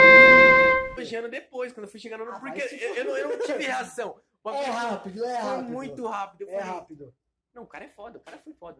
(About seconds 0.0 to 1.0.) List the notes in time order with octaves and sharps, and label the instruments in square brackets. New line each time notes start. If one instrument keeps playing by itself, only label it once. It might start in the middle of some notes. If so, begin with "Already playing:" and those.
Already playing: [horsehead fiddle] C5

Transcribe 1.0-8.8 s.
elogiando depois, quando eu fui chegando no. Ah, porque eu, eu não, eu não tive reação. É rápido, é Foi rápido. muito rápido. Eu É falei, rápido. Não, o cara é foda, o cara foi foda.